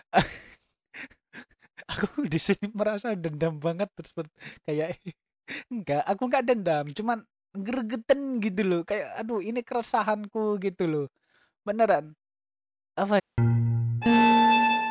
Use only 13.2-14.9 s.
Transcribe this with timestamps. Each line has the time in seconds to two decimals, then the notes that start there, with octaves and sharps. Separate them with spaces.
13.38 A#2
14.06 A#3 A5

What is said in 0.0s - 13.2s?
Aku di sini merasa dendam banget terus kayak enggak, aku nggak dendam, cuman gregetan gitu loh. Kayak aduh ini keresahanku gitu loh. Beneran. Apa